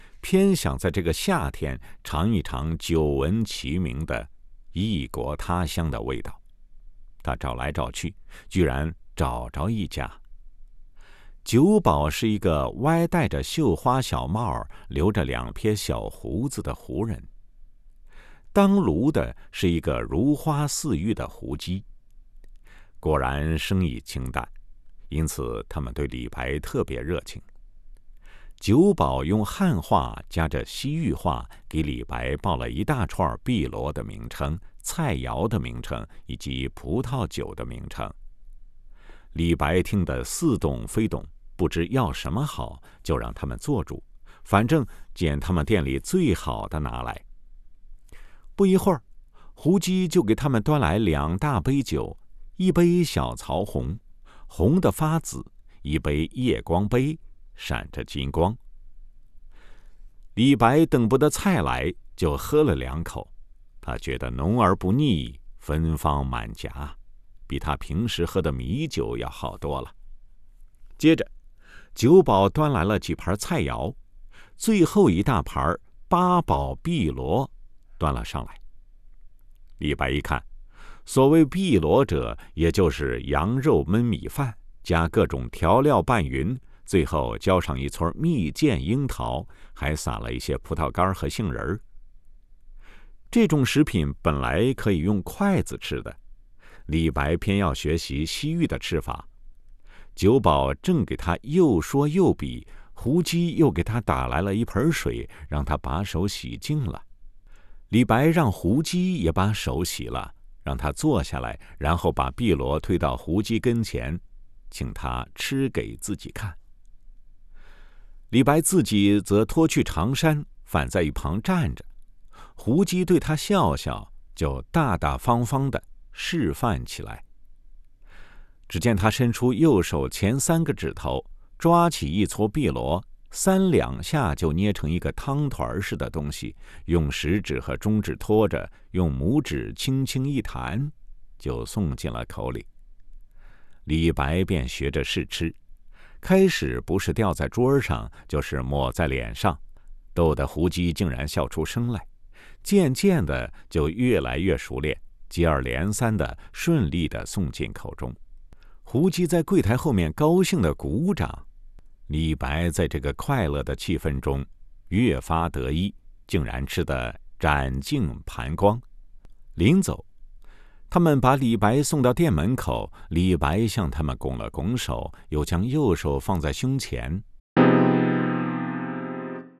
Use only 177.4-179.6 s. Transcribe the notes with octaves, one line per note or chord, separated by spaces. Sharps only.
C3 F3 B3 C4 D#4 G#4